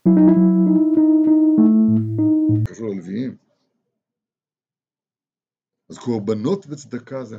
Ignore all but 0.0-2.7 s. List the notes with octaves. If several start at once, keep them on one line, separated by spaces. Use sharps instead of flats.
F#3 E4
D#4
E4
F#3
D#4
D#4
D#4
A3
A2
D#4
A2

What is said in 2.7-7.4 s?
קשור ללוויים. אז קורבנות וצדקה זה